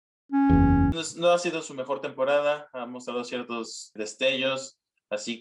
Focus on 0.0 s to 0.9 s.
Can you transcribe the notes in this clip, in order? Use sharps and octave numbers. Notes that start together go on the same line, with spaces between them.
C#4
F#1 E2